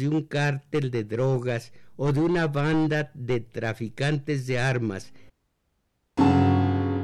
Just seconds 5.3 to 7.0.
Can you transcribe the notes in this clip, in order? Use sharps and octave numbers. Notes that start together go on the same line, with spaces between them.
G1 C#3 F#3 A5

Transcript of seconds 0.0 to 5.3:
de un cártel de drogas o de una banda de traficantes de armas